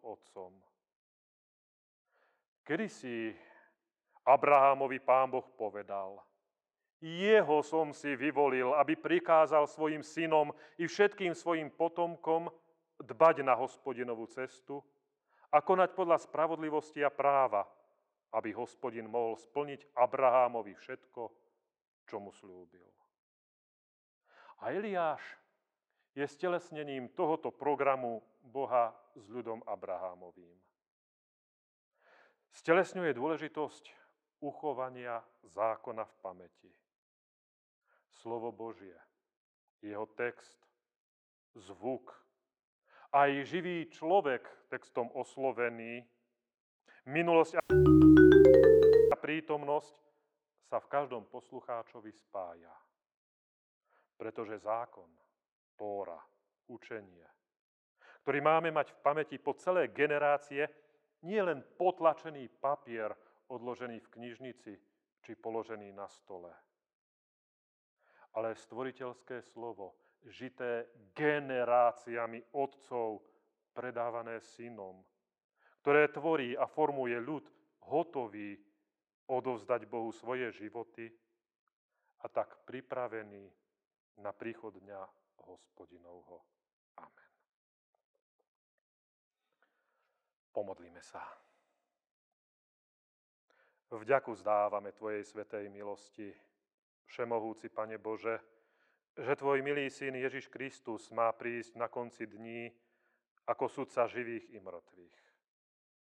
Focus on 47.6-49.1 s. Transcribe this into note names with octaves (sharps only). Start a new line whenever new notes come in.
D#2 D3 F#4
D#4
D#4
F#4
G4
C5
A#4
A4
A4
A#4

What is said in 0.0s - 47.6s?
otcom. Kedy si Abrahamovi pán Boh povedal, jeho som si vyvolil, aby prikázal svojim synom i všetkým svojim potomkom dbať na hospodinovú cestu a konať podľa spravodlivosti a práva, aby hospodin mohol splniť Abrahámovi všetko, čo mu slúbil. A Eliáš je stelesnením tohoto programu Boha s ľudom Abrahámovým. Stelesňuje dôležitosť uchovania zákona v pamäti. Slovo Božie, jeho text, zvuk, aj živý človek textom oslovený, minulosť